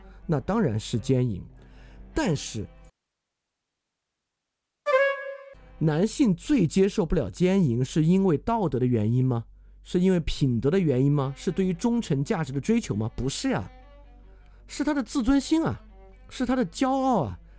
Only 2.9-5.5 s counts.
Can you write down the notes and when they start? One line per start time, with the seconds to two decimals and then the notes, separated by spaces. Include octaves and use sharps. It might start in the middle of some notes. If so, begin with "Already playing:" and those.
4.87 D5
4.92 C5
4.98 C#5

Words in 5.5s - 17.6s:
男性最接受不了奸淫，是因为道德的原因吗？是因为品德的原因吗？是对于忠诚价值的追求吗？不是呀，是他的自尊心啊，是他的骄傲啊，